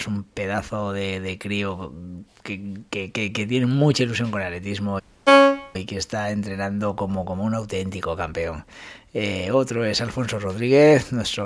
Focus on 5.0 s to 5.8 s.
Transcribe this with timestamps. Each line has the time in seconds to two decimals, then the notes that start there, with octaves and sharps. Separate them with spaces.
5.27 C#4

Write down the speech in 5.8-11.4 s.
y que está entrenando como, como un auténtico campeón. Eh, otro es Alfonso Rodríguez, nuestro